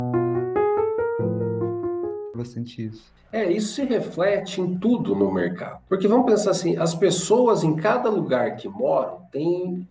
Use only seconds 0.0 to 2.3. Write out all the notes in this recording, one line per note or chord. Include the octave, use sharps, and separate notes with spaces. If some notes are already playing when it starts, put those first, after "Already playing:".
Already playing: B2
F4
F#4
G#4
A4
A#4
A2 F3 B4
A#4
F4
F4
G#4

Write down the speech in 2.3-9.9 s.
bastante isso. É, isso se reflete em tudo no mercado. Porque vamos pensar assim, as pessoas em cada lugar que moram têm